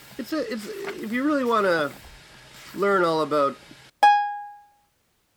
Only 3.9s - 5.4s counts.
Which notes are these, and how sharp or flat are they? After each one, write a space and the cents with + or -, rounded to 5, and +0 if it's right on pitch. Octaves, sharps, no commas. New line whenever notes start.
G#5 -15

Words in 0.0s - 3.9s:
it's a it's if you really want to learn all about